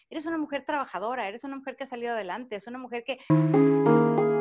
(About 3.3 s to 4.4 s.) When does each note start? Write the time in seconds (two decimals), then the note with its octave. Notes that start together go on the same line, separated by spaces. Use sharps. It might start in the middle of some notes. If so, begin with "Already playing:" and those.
Already playing: D#3 D#4 E4
3.54 C#4 G#4
3.85 D#3 A#3 D#4
4.18 G#4